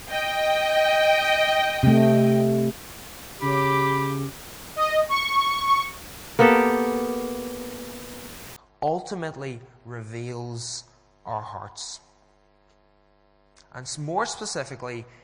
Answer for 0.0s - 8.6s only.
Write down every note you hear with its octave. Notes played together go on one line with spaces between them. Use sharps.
D#5 G5
C3 A3
C#3 G4 B5 D6
D#5
C#6
A#3 B3 G4 A4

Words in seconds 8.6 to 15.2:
ultimately reveals our hearts. And more specifically,